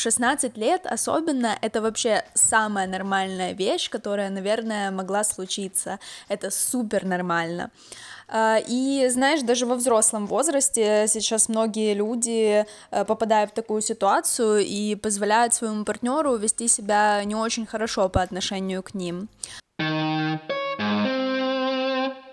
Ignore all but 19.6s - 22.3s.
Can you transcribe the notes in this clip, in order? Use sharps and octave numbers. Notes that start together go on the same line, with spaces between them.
D#3
C#5
G#2
C4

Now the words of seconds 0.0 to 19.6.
16 лет особенно, это вообще самая нормальная вещь, которая, наверное, могла случиться, это супер нормально. А, и знаешь, даже во взрослом возрасте сейчас многие люди э, попадают в такую ситуацию и позволяют своему партнеру вести себя не очень хорошо по отношению к ним.